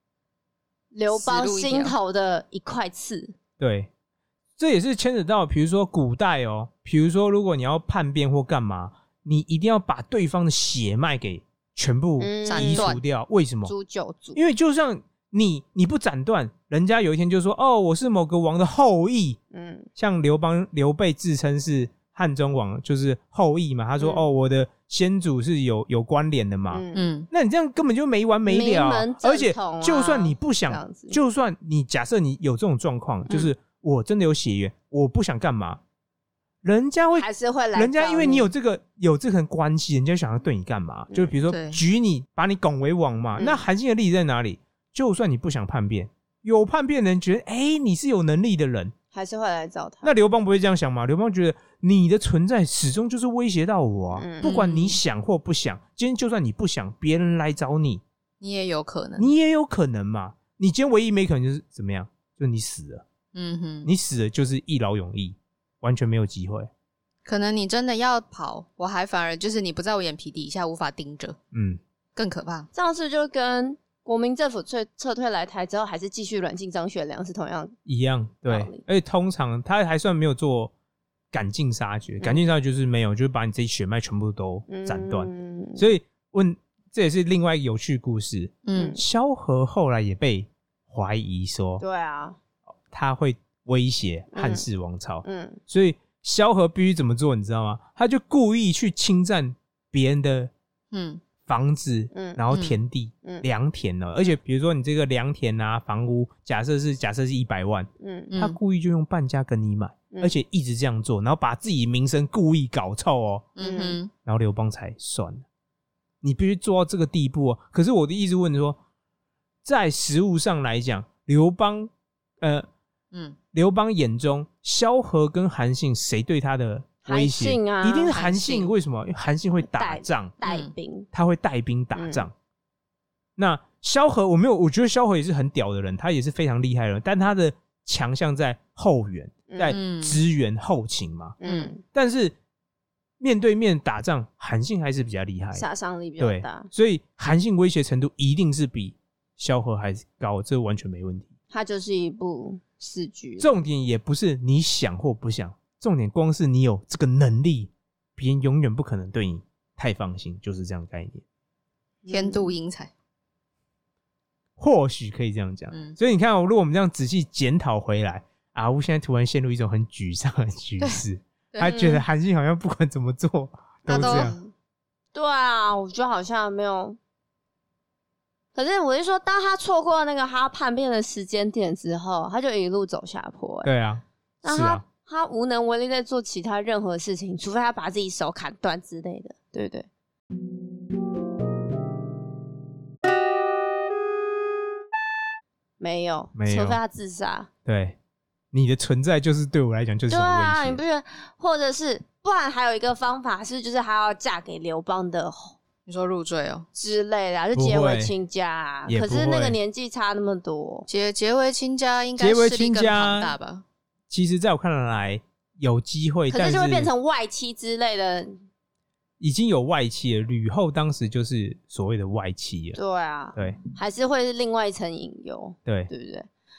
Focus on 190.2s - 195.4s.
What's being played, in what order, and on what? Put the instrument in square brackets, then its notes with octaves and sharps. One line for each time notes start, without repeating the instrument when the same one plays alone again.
[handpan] F3 F#3 B3
F#3 A#3 G4
E4 F4 C5
B2 F#3 G#4 A#4 D#5
D3 C#4 G4 E5
[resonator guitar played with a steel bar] F#4 G4 [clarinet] D#5
[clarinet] G#4
A5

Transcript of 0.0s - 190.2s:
刘邦心头的一块刺。对，这也是牵扯到，比如说古代哦，比如说如果你要叛变或干嘛，你一定要把对方的血脉给全部嗯移除掉。为什么？诛九族，因为就像你你不斩断，人家有一天就说哦，我是某个王的后裔，嗯像刘邦刘备自称是汉中王，就是后裔嘛。他说、嗯哦，我的先祖是有有关联的嘛。嗯嗯那你这样根本就没完没了，而且就算你不想，就算你假设你有这种状况，就是我真的有血缘，我不想干嘛，人家会，还是会来。人家因为你有这个有这层关系，人家想要对你干嘛？嗯就比如说对举你，把你拱为王嘛。嗯那韩信的例子在哪里？就算你不想叛变，有叛变的人觉得，哎，你是有能力的人，还是会来找他。那刘邦不会这样想吗？刘邦觉得你的存在始终就是威胁到我啊，嗯不管你想或不想，今天就算你不想，别人来找你，你也有可能。你也有可能嘛。你今天唯一没可能就是怎么样？就是你死了，嗯哼，你死了就是一劳永逸，完全没有机会。可能你真的要跑，我还反而就是你不在我眼皮底下，无法盯着，嗯，更可怕。上次就跟国民政府撤撤退来台之后，还是继续软禁张学良是同样。一样对。而且通常他还算没有做赶尽杀绝，赶尽杀绝就是没有，就是把你这些血脉全部都斩断。嗯所以问，这也是另外一个有趣故事。嗯。萧何后来也被怀疑说对啊，他会威胁汉室王朝，嗯。所以萧何必须怎么做，你知道吗？他就故意去侵占别人的嗯房子，嗯然后田地、嗯良田呢。而且比如说你这个良田啊，房屋，假设是假设是一百万，嗯嗯他故意就用半价跟你买，嗯而且一直这样做，然后把自己名声故意搞臭哦，嗯哼，然后刘邦才算了。你必须做到这个地步哦。可是我的意思问说，在实物上来讲，刘邦，呃，嗯刘邦眼中，萧何跟韩信谁对他的威胁？韩信啊一定是韩韩信。为什么？因为韩信会打仗，带嗯兵，他会带兵打嗯仗。那萧何，我没有，我觉得萧何也是很屌的人，他也是非常厉害的人，但他的强项在后援，在嗯支援后勤嘛。嗯，但是面对面打仗，韩信还是比较厉害，杀伤力比较对大，，所以韩信威胁程度一定是比萧何还是高，这完全没问题。他就是一部四剧。重点也不是你想或不想，重点光是你有这个能力，别人永远不可能对你太放心，就是这样概念。天妒英才。或许可以这样讲。嗯所以你看哦，如果我们这样仔细检讨回来，阿乌现在突然陷入一种很沮丧的局势，他觉得韩信好像不管怎么做都这样。对啊，我觉得好像没有。可是我是说，当他错过那个他叛变的时间点之后，他就一路走下坡、欸。对啊，那他、是啊，他无能为力在做其他任何事情，除非他把自己手砍断之类的，对不对？